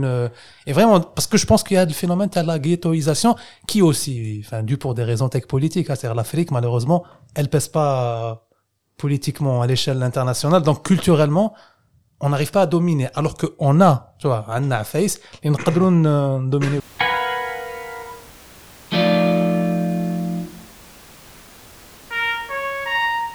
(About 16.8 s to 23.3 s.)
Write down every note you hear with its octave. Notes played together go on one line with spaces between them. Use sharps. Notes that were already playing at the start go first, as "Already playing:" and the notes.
A#4 B4 F5 F#5 G#5
F3 A3 D#4 F4 D5
A#4
C#5
A#5